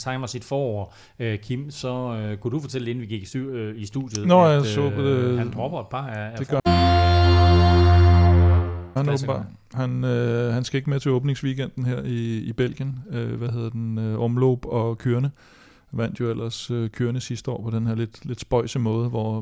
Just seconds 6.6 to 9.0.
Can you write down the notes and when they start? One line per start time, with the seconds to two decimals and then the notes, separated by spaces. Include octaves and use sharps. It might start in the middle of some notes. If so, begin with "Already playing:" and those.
6.66 F2 F4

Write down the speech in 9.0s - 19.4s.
han åbenbart. Han, øh, han skal ikke med til åbningsweekenden her i, i Belgien. Øh, hvad hedder den? Øh, omløb og kørende vandt jo ellers øh, kørende sidste år på den her lidt, lidt spøjse måde, hvor